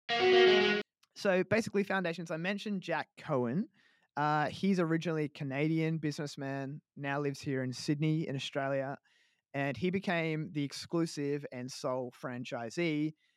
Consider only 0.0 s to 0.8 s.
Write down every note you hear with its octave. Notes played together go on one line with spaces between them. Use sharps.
A#3
B3 F#4
A#3
G#3
G#3